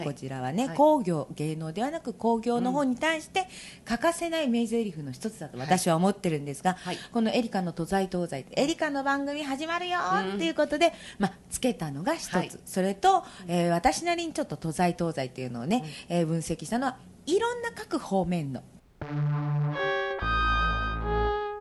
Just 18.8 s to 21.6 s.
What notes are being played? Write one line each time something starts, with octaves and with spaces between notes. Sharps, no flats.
D3
G4 C#5
A1 D#6 G6
G#4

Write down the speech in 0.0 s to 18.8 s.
こちらはね、はい。工業芸能ではなく工業の方に対して欠かせない名台詞の一つだと私は思ってるんですが、はい。このエリカの都在東西エリカの番組始まるよっていうことで、まあ、つけたのが一つ、はい。それと、えー私なりにちょっと都在東西っていうのをね、えー分析したのはいろんな各方面の